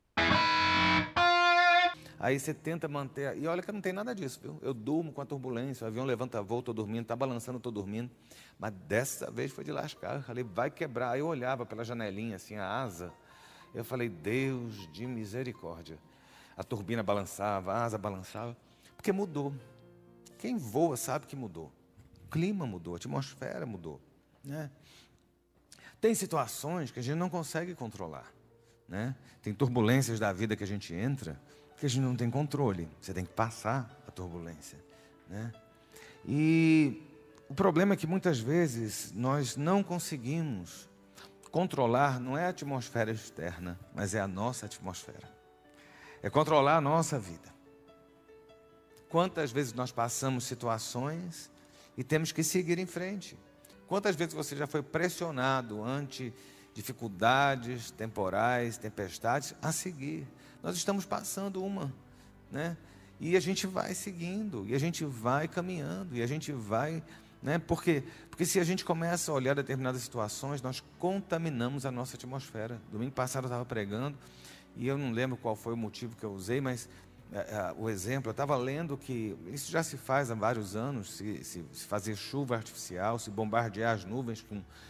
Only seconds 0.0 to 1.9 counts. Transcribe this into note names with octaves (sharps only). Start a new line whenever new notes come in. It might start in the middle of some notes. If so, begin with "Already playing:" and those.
E4 G#4
D#4 B4
F4